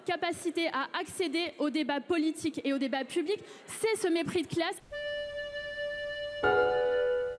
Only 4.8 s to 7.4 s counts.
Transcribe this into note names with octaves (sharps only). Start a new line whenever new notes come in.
D5
G#4 B4 F#5 F6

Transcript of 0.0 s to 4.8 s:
capacité à accéder au débat politique et au débat public, c'est ce mépris de classe